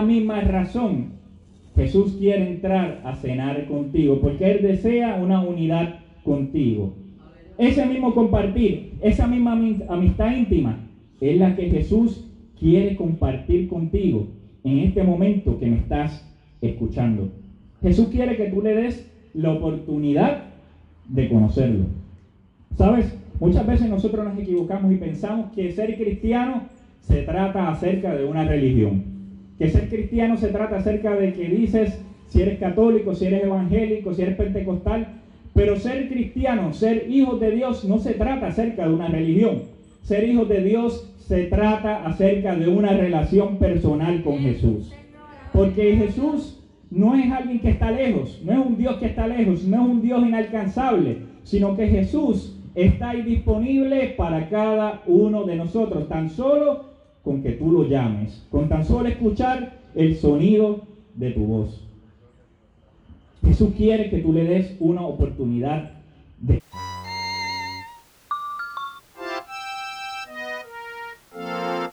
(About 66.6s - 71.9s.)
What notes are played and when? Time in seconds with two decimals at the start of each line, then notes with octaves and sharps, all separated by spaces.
66.73 F#2 B5
67.07 A#5 C7
68.31 D6
68.59 F6
68.77 C#6
69.17 E4 F4 G4 C5 F5 A5
69.47 G5 E6
70.26 B3 D#5
70.63 A#4
71.33 F3 A#3 C4 A4 F5